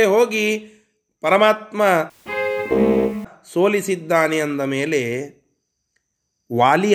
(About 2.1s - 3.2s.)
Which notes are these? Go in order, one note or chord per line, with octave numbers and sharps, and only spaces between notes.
G#4 C5
C2 G#3 A3